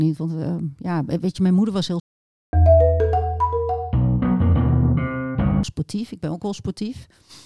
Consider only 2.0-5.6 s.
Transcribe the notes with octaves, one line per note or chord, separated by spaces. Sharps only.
E2
E5
B4
A4
F#5
B5
A#4
F#5
B1
F#3 B3
F2 A#3
D#2 B2 E3 A#3
C3
G1 C2 C#3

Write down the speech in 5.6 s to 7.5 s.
sportief. Ik ben ook wel sportief.